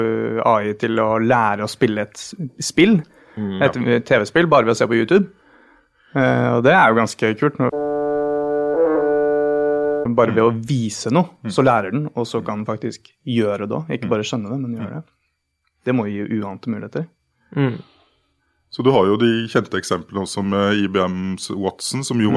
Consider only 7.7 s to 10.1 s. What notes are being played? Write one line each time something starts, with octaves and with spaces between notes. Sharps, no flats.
D3
E3
D#3
D3